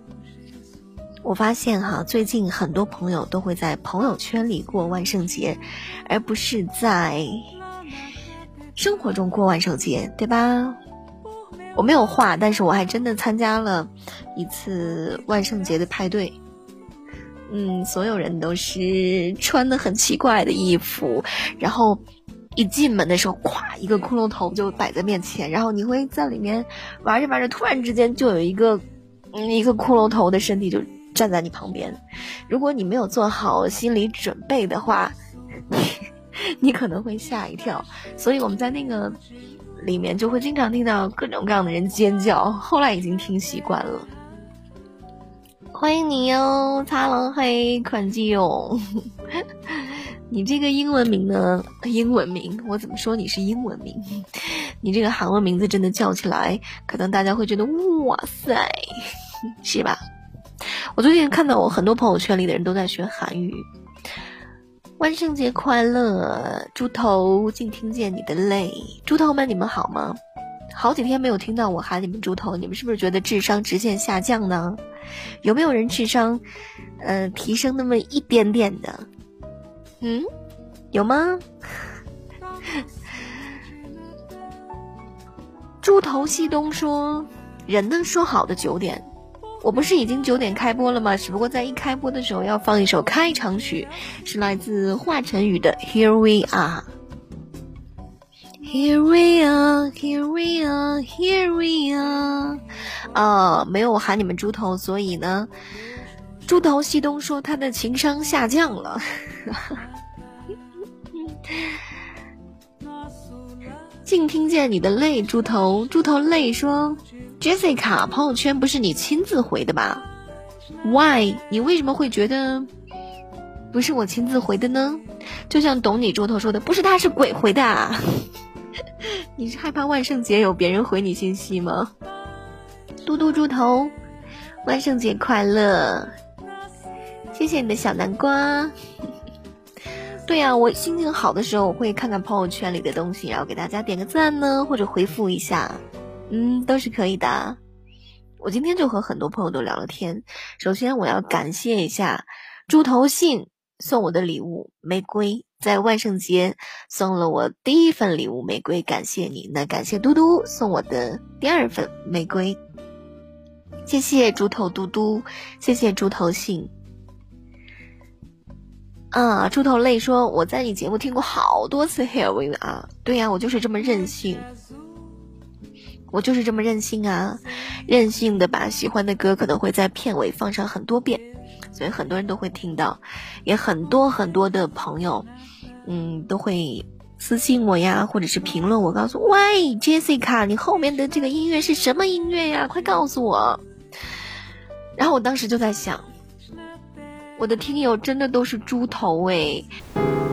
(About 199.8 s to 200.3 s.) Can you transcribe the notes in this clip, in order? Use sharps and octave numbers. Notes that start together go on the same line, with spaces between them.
D2 C3 E3 G3 G#4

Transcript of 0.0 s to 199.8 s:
我发现哈，最近很多朋友都会在朋友圈里过万圣节，而不是在生活中过万圣节，对吧？我没有画，但是我还真的参加了一次万圣节的派对。嗯，所有人都是穿的很奇怪的衣服，然后一进门的时候，咵，一个骷髅头就摆在面前，然后你会在里面玩着玩着，突然之间就有一个，嗯，一个骷髅头的身体就站在你旁边。如果你没有做好心理准备的话，你可能会吓一跳。所以我们在那个里面就会经常听到各种各样的人尖叫。后来已经听习惯了。欢迎你哟，擦狼黑款基勇。你这个英文名呢？英文名，我怎么说你是英文名？你这个韩文名字真的叫起来，可能大家会觉得哇塞，是吧？我最近看到我很多朋友圈里的人都在学韩语。万圣节快乐，猪头，竟听见你的泪。猪头们，你们好吗？好几天没有听到我喊你们猪头，你们是不是觉得智商直线下降呢？有没有人智商，呃，提升那么一点点的？嗯，有吗？猪头西东说：“人呢？说好的九点，我不是已经九点开播了吗？只不过在一开播的时候要放一首开场曲，是来自华晨宇的《Here We Are》。Here we are, here we are, here we are。啊，没有喊你们猪头，所以呢，猪头西东说他的情商下降了。”竟听见你的泪，猪头，猪头泪说：“Jessica，朋友圈不是你亲自回的吧？Why？你为什么会觉得不是我亲自回的呢？就像懂你猪头说的，不是他是鬼回的。你是害怕万圣节有别人回你信息吗？嘟嘟猪头，万圣节快乐！谢谢你的小南瓜。对呀，我心情好的时候，我会看看朋友圈里的东西，然后给大家点个赞呢，或者回复一下，嗯，都是可以的。我今天就和很多朋友都聊了天。首先，我要感谢一下猪头信送我的礼物玫瑰，在万圣节送了我第一份礼物玫瑰，感谢你。那感谢嘟嘟送我的第二份玫瑰，谢谢猪头嘟嘟，谢谢猪头信。啊，猪头泪说我在你节目听过好多次 Here We Are 啊，对呀，我就是这么任性，我就是这么任性啊，任性的把喜欢的歌可能会在片尾放上很多遍，所以很多人都会听到，也很多很多的朋友，嗯，都会 私信我呀，或者是评论我，告诉喂 Jessica，你后面的这个音乐是什么音乐呀？快告诉我。然后我当时就在想。我的听友真的都是猪头哎？